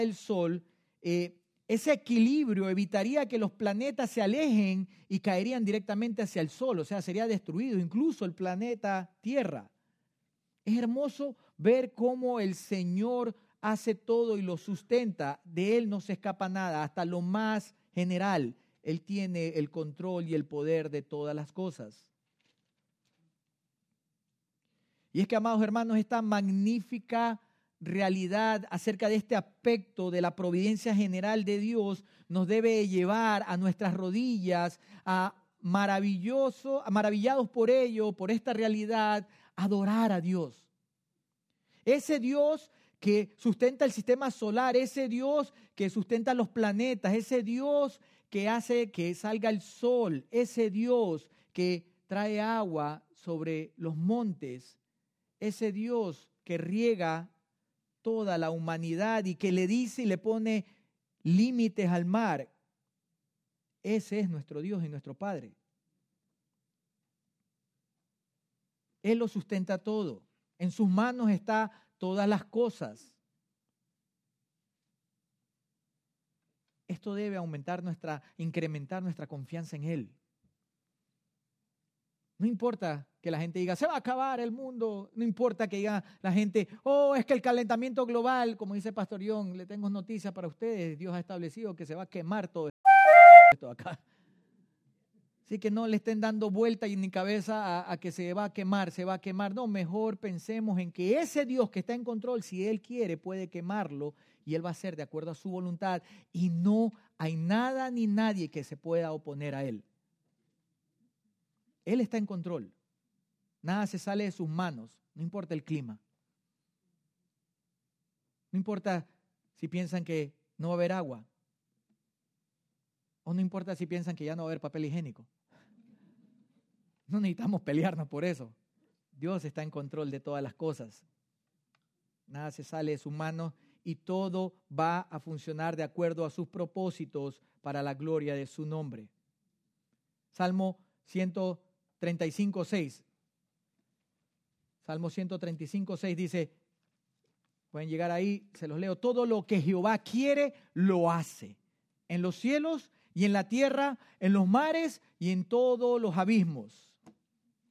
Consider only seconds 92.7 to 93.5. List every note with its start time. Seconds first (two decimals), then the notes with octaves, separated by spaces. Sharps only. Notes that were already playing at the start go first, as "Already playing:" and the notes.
92.86 G5
93.06 D#5
93.13 F5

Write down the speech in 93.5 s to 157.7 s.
esto acá. Así que no le estén dando vuelta y ni cabeza a, a, que se va a quemar, se va a quemar. No, mejor pensemos en que ese Dios que está en control, si Él quiere, puede quemarlo y Él va a hacer de acuerdo a su voluntad. Y no hay nada ni nadie que se pueda oponer a Él. Él está en control. Nada se sale de sus manos, no importa el clima. No importa si piensan que no va a haber agua. O no importa si piensan que ya no va a haber papel higiénico. No necesitamos pelearnos por eso. Dios está en control de todas las cosas. Nada se sale de sus manos y todo va a funcionar de acuerdo a sus propósitos para la gloria de su nombre. Salmo 135, 6. Salmo 135, 6 dice, pueden llegar ahí, se los leo, todo lo que Jehová quiere, lo hace, en los cielos y en la tierra, en los mares y en todos los abismos.